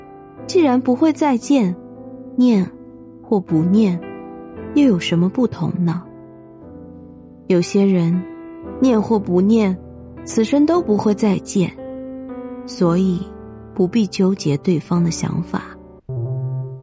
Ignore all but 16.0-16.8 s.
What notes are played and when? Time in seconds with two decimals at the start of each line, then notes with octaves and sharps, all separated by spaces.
16.09 C3
16.17 A#2
16.25 C3